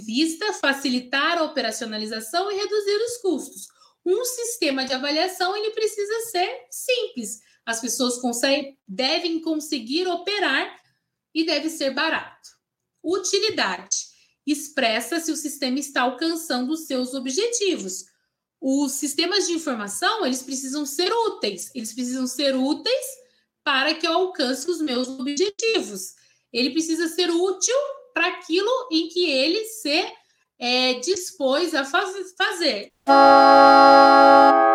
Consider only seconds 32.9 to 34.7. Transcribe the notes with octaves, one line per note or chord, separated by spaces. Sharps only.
C#4 E4 G#4 C#5 E5 G5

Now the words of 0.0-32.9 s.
vista facilitar a operacionalização e reduzir os custos. Um sistema de avaliação ele precisa ser simples. As pessoas conseguem, devem conseguir operar e deve ser barato. Utilidade expressa se o sistema está alcançando os seus objetivos os sistemas de informação, eles precisam ser úteis, eles precisam ser úteis para que eu alcance os meus objetivos. Ele precisa ser útil para aquilo em que ele se é, dispôs a faz, fazer.